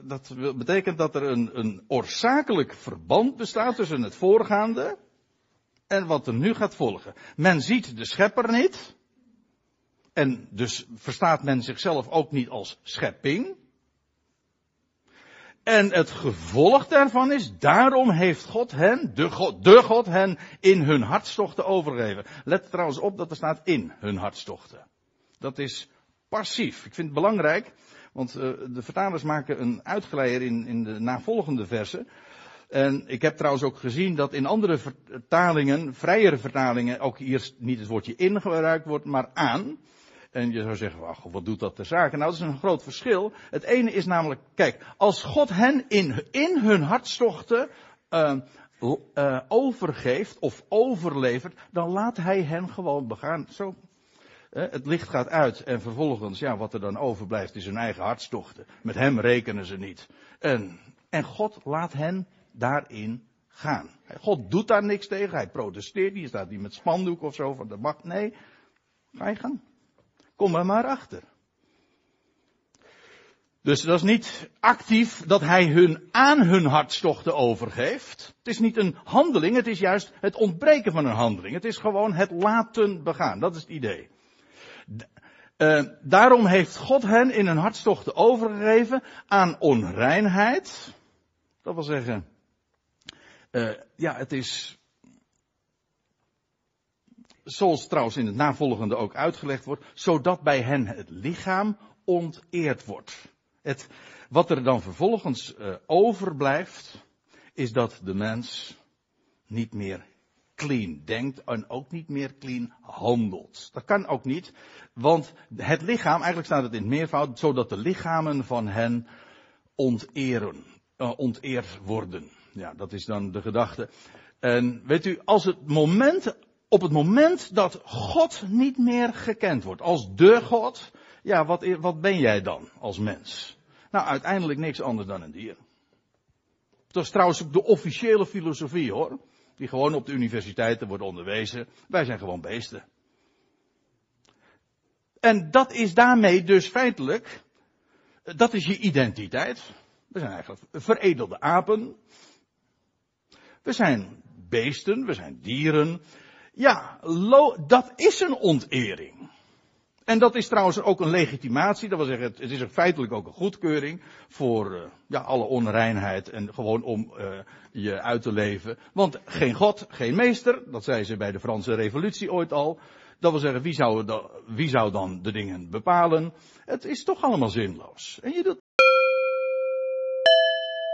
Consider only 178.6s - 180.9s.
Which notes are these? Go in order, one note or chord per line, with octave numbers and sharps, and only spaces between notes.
C5
E5